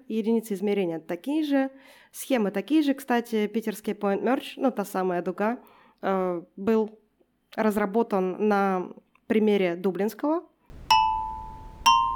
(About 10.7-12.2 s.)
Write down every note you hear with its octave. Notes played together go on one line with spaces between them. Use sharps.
A5 B5
A#5 C6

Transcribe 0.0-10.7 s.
Единицы измерения такие же, схемы такие же. Кстати, питерский Point Merge, ну та самая дуга, э, был разработан на примере Дублинского.